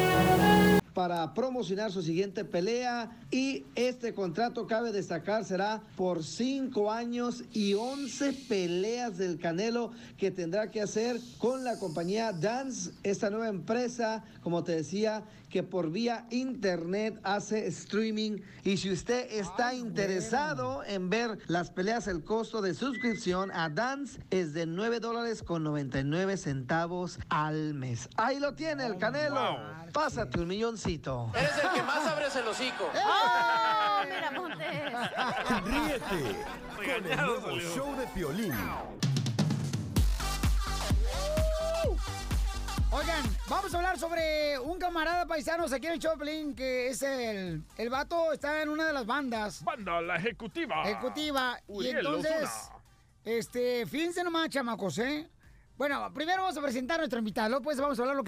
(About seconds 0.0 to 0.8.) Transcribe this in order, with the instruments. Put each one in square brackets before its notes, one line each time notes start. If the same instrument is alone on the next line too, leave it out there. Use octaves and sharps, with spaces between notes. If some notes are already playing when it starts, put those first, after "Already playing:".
Already playing: [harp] E1 [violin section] F#4
[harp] E2 C#3 F#3
[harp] C#2 [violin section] G#4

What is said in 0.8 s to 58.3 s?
para promocionar su siguiente pelea y este contrato cabe destacar será por cinco años y 11 peleas del Canelo que tendrá que hacer con la compañía Dance, esta nueva empresa, como te decía, que por vía internet hace streaming y si usted está interesado en ver las peleas, el costo de suscripción a Dance es de 9 dólares con 99 centavos al mes. Ahí lo tiene el Canelo. Pásate un Eres el que más abres el hocico. ¡Oh, mira, Montes! Ríete con el nuevo show de Piolín. Oigan, vamos a hablar sobre un camarada paisano aquí en el Choplin, que es el, el vato, está en una de las bandas. Banda, la ejecutiva. Ejecutiva. y Uriel entonces, Ozuna. este, fíjense nomás, chamacos, ¿eh? Bueno, primero vamos a presentar a nuestro invitado, luego pues vamos a hablar lo que